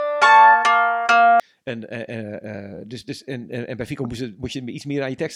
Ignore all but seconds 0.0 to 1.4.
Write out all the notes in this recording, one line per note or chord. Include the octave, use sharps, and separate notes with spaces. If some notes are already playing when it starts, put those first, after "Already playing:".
Already playing: D4
A#3 A5 C#6
A#3
A#3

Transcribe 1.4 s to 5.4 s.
En, dus, dus, en, en, bij Fico moest, je- moest je iets meer aan je tekst